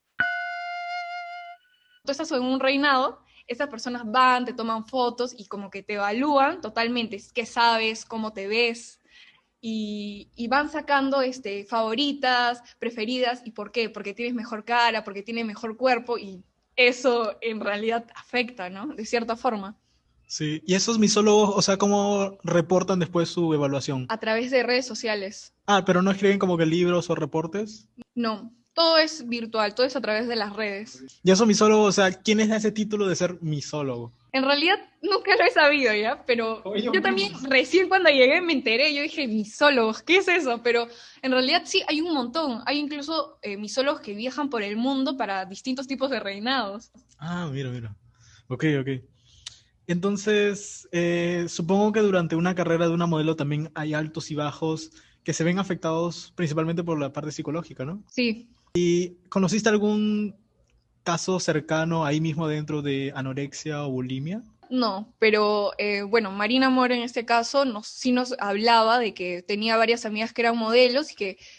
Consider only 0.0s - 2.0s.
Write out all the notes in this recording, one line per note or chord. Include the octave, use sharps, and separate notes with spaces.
F5 F#6